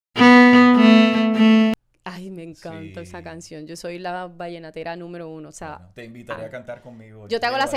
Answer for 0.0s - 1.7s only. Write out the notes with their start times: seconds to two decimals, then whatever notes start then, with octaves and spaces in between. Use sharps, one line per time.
0.17 B3
0.76 A3
1.36 A3